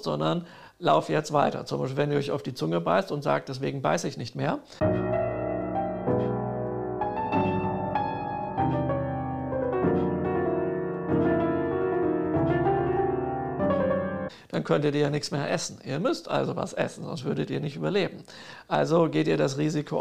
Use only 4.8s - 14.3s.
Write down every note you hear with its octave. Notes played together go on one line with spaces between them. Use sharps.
B1 A#2 F#3 D#5
E5
G5
B1 B2 G#3 B3
G#5
A5
A1 G2 D3 F#3 A5
A5
G#5
E2 C3 D#3 G5
D5
C#5
C5
B4
F#4
F2 D3 F#3 A#3 F4
F#4
F4
E4
F2 C#3 F3 A#3 D#4
E4
F4
E4
E4
F#4
F#4
F4
D#4
D#4
D2 C3 E3 E4
F4
G4
F4
F#4
G4
F#2 D#3 G3 D5
C#5
C5
C#5